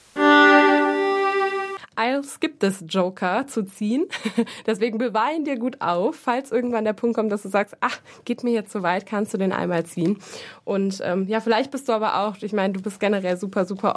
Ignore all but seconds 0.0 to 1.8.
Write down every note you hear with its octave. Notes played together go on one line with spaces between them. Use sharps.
D4 G4
G4